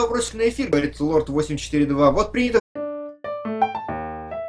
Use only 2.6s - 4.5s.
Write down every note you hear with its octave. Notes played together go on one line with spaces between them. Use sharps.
D4
D5
A3
G5
A5
D#2
E5